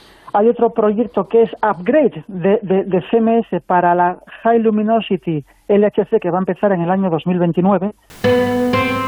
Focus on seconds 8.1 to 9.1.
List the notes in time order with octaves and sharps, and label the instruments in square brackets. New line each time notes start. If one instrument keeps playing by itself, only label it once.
[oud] B3
C4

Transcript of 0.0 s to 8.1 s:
hay otro proyecto que es Upgrade de, CMS para la High Luminosity LHC que va a empezar en el año 2029.